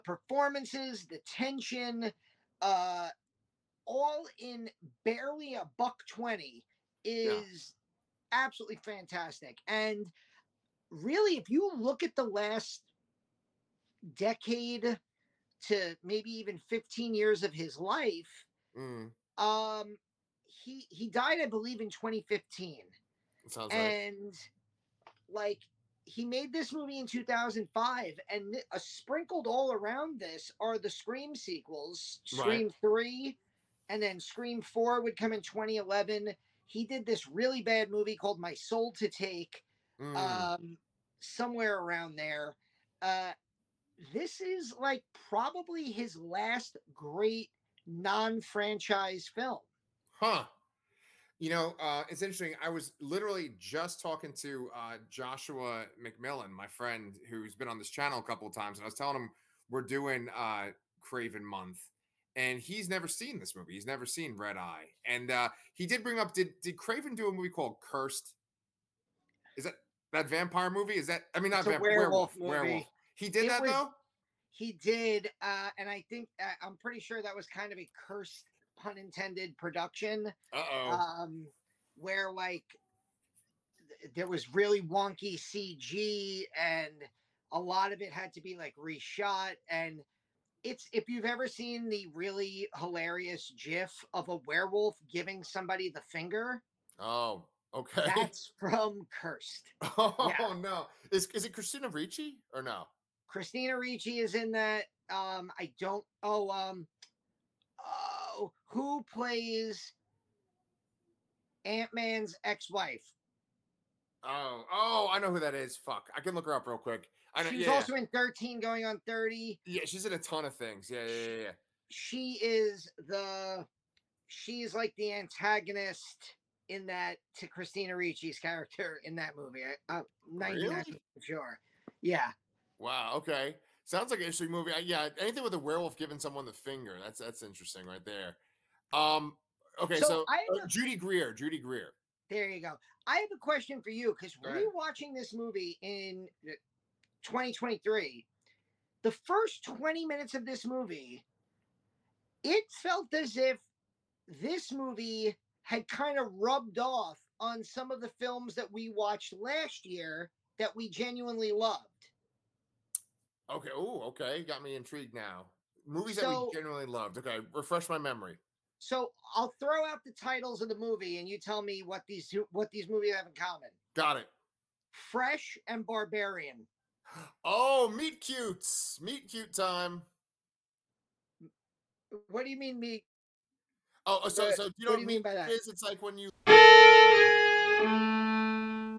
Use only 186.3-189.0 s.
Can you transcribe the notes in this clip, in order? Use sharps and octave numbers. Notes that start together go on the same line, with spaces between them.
A4 A#4
G#4
A3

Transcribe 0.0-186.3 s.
performances, the tension, uh, all in barely a buck twenty is absolutely fantastic. And really, if you look at the last decade to maybe even 15 years of his life, Mm, um, he he died, I believe, in 2015 sounds right. and like he made this movie in 2005 and uh, sprinkled all around this are the scream sequels Right. scream 3 and then scream 4 would come in 2011 he did this really bad movie called my soul to take Mm, um somewhere around there. Uh this is like probably his last great non-franchise film huh. You know, uh, it's interesting. I was literally just talking to uh, Joshua McMillan, my friend who's been on this channel a couple of times, and I was telling him we're doing uh, Craven Month, and he's never seen this movie. He's never seen Red Eye, and uh, he did bring up did did Craven do a movie called Cursed? Is that that vampire movie? Is that I mean not vampire werewolf werewolf movie. werewolf. He did It that was- though. He did, uh, and I think uh, I'm pretty sure that was kind of a cursed, pun intended production, Uh oh. um, where like th- there was really wonky CG, and a lot of it had to be like reshot. And it's if you've ever seen the really hilarious GIF of a werewolf giving somebody the finger, oh, okay. that's from Cursed. oh yeah. no. Is is it Christina Ricci or no? Christina Ricci is in that. Um, I don't. Oh, um, oh, who plays Ant Man's ex-wife? Oh, oh, I know who that is. Fuck, I can look her up real quick. I know. She's Yeah, also in 13 going on 30. yeah, she's in a ton of things. Yeah, yeah, yeah. yeah. she is the she's like the antagonist in that to Christina Ricci's character in that movie. I, I'm 99 Really? sure. Yeah. Wow. Okay. Sounds like an interesting movie. I, yeah. Anything with a werewolf giving someone the finger. That's that's interesting right there. Um. Okay. So So, I uh, a- Judy Greer. Judy Greer. There you go. I have a question for you because rewatching this movie in uh, 2023, the first 20 minutes of this movie, it felt as if this movie had kind of rubbed off on some of the films that we watched last year that we genuinely loved. Okay. Oh. Okay. Got me intrigued now. Movies that we genuinely loved. Okay. Refresh my memory. So I'll throw out the titles of the movie and you tell me what these what these movies have in common. Got it. Fresh and Barbarian. Oh, meet cutes. Meet cute time. What do you mean me? Oh, so What- so you what know do you mean by that? Is it's like when you